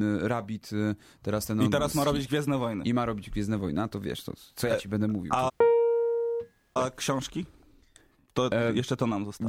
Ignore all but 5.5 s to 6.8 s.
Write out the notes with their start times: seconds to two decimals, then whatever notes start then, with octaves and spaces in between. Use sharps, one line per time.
5.60 A#4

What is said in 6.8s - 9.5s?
tutaj. książki? To E, jeszcze to nam zostało.